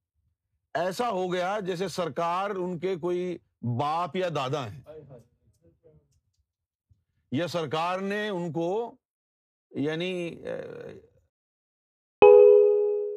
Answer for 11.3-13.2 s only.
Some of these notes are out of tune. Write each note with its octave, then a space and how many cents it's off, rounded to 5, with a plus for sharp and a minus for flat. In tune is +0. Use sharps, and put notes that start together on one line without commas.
G#4 +0 B4 +0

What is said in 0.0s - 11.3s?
ایسا ہو گیا جیسے سرکار ان کے کوئی باپ یا دادا ہیں۔ یا سرکار نے ان کو یعنی